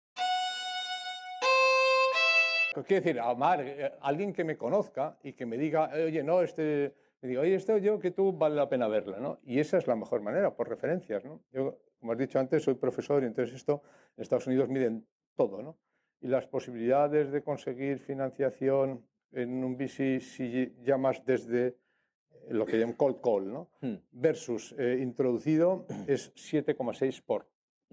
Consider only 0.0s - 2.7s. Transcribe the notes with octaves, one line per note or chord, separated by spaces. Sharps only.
F#5
C5
E5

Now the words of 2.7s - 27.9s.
Quiero decir, a Mar, eh, alguien que me conozca y que me diga, oye, no, este. Me diga, oye, este yo que tú vale la pena verla, ¿no? Y esa es la mejor manera, por referencias, ¿no? Yo, como has dicho antes, soy profesor y entonces esto en Estados Unidos miden todo, ¿no? Y las posibilidades de conseguir financiación en un VC si llamas desde eh, lo que llaman cold call, ¿no? Hmm. Versus eh, introducido es 7,6 por.